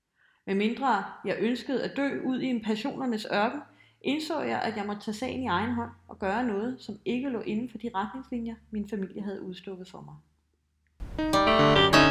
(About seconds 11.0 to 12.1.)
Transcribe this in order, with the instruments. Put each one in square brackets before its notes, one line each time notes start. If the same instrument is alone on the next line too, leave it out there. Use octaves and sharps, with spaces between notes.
[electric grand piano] D#4
[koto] G3
[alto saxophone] A3 [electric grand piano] D7
[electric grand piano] D3
[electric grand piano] F#2 [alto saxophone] G4
[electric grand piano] D3 [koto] C#4 E5 [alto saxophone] D#4